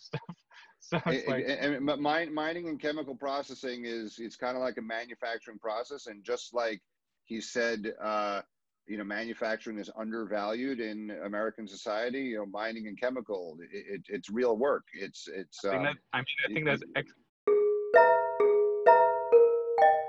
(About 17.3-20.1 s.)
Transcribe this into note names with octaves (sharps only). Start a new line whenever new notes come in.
G#4
B4 E5 A#5
G#4
B4 E5 A#5
A#4
D#5 G5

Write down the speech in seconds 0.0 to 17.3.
stuff. So it's like and, and mine, mining and chemical processing is it's kind of like a manufacturing process. And just like he said uh, you know manufacturing is undervalued in American society. You know, mining and chemical, it, it, it's real work. It's it's. I, think that, um, I mean, I think that's ex-